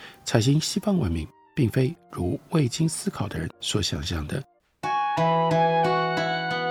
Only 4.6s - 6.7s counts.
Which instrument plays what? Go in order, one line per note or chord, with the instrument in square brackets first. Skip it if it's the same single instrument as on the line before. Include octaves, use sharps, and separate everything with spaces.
[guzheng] F#4 [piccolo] G#5
[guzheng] E3 [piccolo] B5
[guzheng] E3 [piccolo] G#5
[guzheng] F#4 [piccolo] F#5
[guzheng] E4
B3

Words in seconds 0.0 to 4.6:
采行西方文明。并非如未经思考的人所想象的